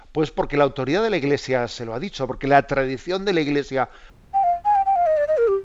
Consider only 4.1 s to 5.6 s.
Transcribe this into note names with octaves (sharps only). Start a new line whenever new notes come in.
G5
F5
G#5
G5
G5
F5
D#5
D5
D#5
A#4
G4